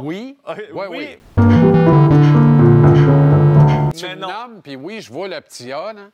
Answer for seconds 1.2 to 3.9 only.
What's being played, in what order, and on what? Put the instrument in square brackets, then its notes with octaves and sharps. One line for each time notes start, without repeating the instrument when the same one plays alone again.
[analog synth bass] G2 [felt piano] A#3
[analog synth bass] E3
[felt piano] G3
[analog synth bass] E3
[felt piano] E4
[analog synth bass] D3
[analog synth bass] D3 [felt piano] D4
[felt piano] A#3
A#2
C#2
C#3
C#2
D2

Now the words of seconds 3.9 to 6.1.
Tu mais le non. nommes, puis oui, je vois le petit A, là.